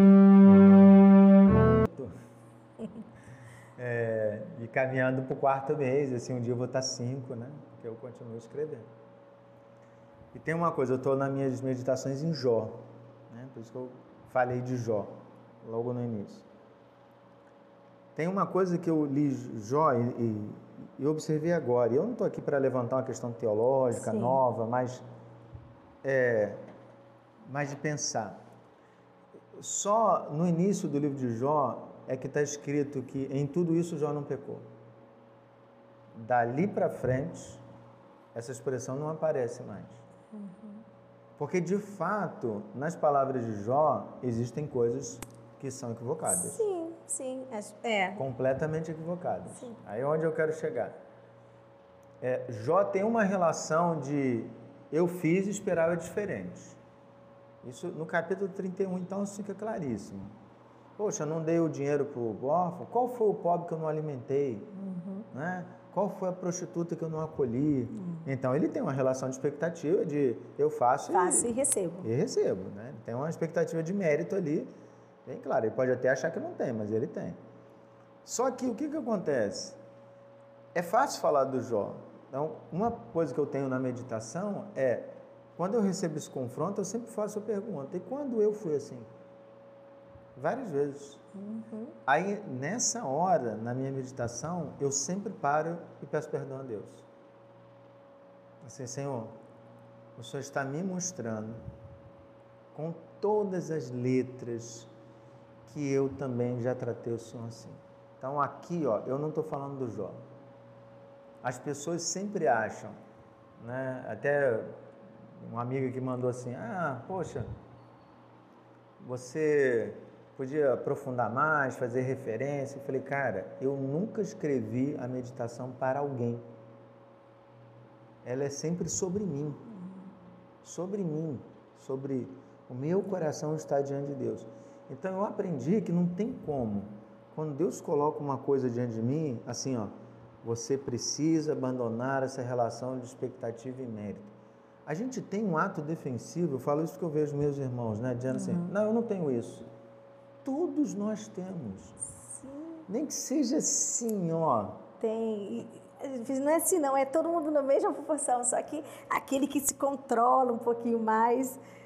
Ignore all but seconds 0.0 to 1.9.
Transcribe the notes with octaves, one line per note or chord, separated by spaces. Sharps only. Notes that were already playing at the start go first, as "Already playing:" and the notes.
Already playing: G3
G2
E2 B2 A3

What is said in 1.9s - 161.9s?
estou. É, e caminhando para o quarto mês, assim, um dia eu vou estar cinco, né? Porque eu continuo escrevendo. E tem uma coisa, eu estou nas minhas meditações em Jó, né? Por isso que eu falei de Jó, logo no início. Tem uma coisa que eu li Jó e, e, e observei agora, e eu não estou aqui para levantar uma questão teológica Sim. nova, mas, é, mas de pensar. Só no início do livro de Jó é que está escrito que em tudo isso Jó não pecou. Dali para frente, essa expressão não aparece mais. Porque de fato, nas palavras de Jó, existem coisas que são equivocadas. Sim, sim. É. Completamente equivocadas. Sim. Aí é onde eu quero chegar. É, Jó tem uma relação de eu fiz e esperava diferente. Isso no capítulo 31, então, isso fica claríssimo. Poxa, eu não dei o dinheiro para o órfão. Qual foi o pobre que eu não alimentei? Uhum. Né? Qual foi a prostituta que eu não acolhi? Uhum. Então, ele tem uma relação de expectativa de eu faço, faço e, e recebo. E recebo. Né? Tem uma expectativa de mérito ali, bem claro. Ele pode até achar que não tem, mas ele tem. Só que o que, que acontece? É fácil falar do Jó. Então, uma coisa que eu tenho na meditação é, quando eu recebo esse confronto, eu sempre faço a pergunta, e quando eu fui assim? Várias vezes. Uhum. Aí, nessa hora, na minha meditação, eu sempre paro e peço perdão a Deus. Assim, Senhor, o Senhor está me mostrando com todas as letras que eu também já tratei o Senhor assim. Então, aqui, ó, eu não estou falando do Jó. As pessoas sempre acham, né? Até uma amiga que mandou assim: ah, poxa, você podia aprofundar mais, fazer referência. Eu falei, cara, eu nunca escrevi a meditação para alguém. Ela é sempre sobre mim. Sobre mim, sobre o meu coração estar diante de Deus. Então eu aprendi que não tem como. Quando Deus coloca uma coisa diante de mim, assim, ó, você precisa abandonar essa relação de expectativa e mérito. A gente tem um ato defensivo, eu falo isso porque eu vejo meus irmãos, né? Dizendo assim, uhum. assim, não, eu não tenho isso. Todos nós temos. Sim. Nem que seja assim, ó. Tem. Não é assim, não. É todo mundo na mesma proporção. Só que aquele que se controla um pouquinho mais.